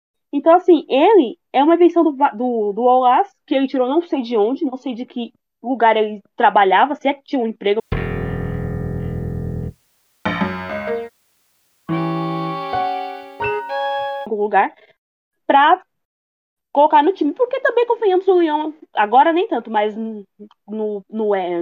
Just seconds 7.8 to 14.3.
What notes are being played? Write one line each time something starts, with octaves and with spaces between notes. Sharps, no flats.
E1 F#2
A#1
F#2
C#2
A#3
E3 C#4 G4 C#6
F#5
G#4 A#5 F#6 E7
C#5 G#5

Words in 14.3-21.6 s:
em algum lugar, pra colocar no time, porque também convenhamos o Leão, agora nem tanto, mas no, no, é,